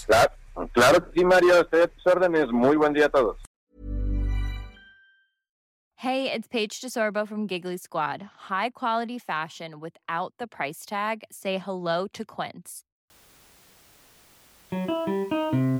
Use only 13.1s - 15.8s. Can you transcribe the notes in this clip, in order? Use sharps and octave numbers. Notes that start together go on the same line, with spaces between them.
F#3
E4
G3
D#4
C3